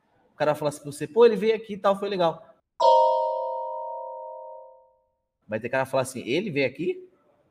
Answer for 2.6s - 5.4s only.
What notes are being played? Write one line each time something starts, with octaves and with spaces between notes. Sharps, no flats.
C5 C#5 D#5 E5 A#5 B5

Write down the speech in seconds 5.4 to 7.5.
Vai ter cara falar assim: ele veio aqui?